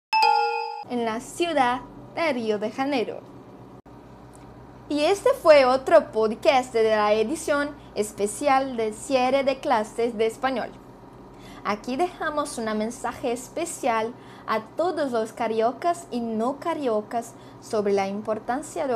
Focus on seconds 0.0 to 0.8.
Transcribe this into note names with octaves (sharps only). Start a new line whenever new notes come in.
A5
A#4 G#5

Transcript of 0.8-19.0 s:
en la ciudad de Río de Janeiro. Y este fue otro podcast de la edición especial de cierre de clases de español. Aquí dejamos un mensaje especial a todos los cariocas y no cariocas sobre la importancia de